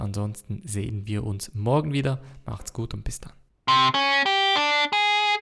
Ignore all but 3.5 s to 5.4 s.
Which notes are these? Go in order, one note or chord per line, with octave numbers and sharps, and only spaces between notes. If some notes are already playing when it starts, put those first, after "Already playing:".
C3
C#4
G4
D4
G#4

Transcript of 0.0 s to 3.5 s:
Ansonsten sehen wir uns morgen wieder. Macht's gut und bis dann.